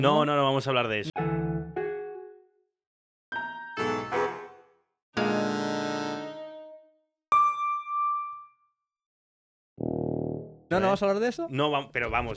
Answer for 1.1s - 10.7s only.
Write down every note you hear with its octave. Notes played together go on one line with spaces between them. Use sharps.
D2 E3 A4 F#5 G#5
F#4 G#4 F#5
A#5 G6
B1 G#2 E3 F#3 A4
F2 C3 G#4 B4 F#5
A#2 D3 G#3 D#4 F5
D6
D#1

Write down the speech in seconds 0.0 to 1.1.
No, no, no vamos a hablar de eso.